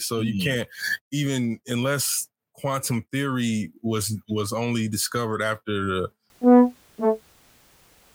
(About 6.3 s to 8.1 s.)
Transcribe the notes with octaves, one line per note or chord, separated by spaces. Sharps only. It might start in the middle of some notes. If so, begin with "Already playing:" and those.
B3
A3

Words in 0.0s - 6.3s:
So you Mhm. can't even unless quantum theory was was only discovered after the